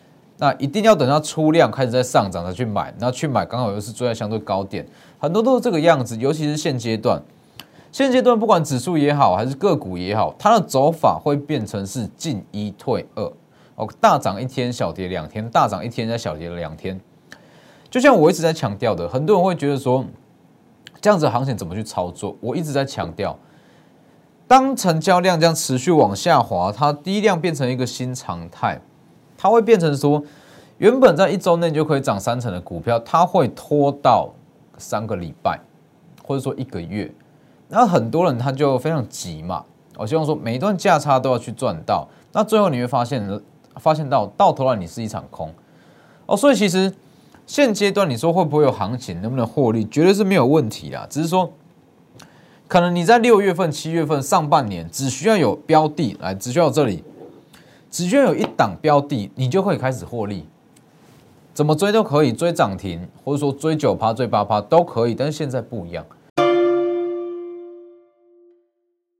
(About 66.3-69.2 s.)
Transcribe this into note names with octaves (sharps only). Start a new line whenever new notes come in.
F4 D5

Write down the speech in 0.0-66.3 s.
那一定要等它出量开始在上涨才去买，那去买刚好又是追在相对高点，很多都是这个样子。尤其是现阶段，现阶段不管指数也好，还是个股也好，它的走法会变成是进一退二哦，大涨一天，小跌两天，大涨一天再小跌了两天。就像我一直在强调的，很多人会觉得说，这样子行情怎么去操作？我一直在强调，当成交量这样持续往下滑，它低量变成一个新常态。它会变成说，原本在一周内就可以涨三成的股票，它会拖到三个礼拜，或者说一个月。那很多人他就非常急嘛，我希望说每一段价差都要去赚到。那最后你会发现，发现到到头来你是一场空哦。所以其实现阶段你说会不会有行情，能不能获利，绝对是没有问题啦。只是说，可能你在六月份、七月份上半年只需要有标的来，只需要这里。只需要有一档标的，你就可以开始获利。怎么追都可以，追涨停，或者说追九趴、追八趴都可以。但是现在不一样，